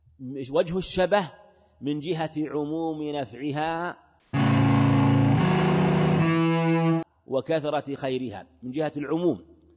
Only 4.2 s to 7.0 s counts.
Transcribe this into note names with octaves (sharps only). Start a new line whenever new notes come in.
A2 C#3
D#2 F#3
E3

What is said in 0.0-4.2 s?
وجه الشبه؟ من جهة عموم نفعها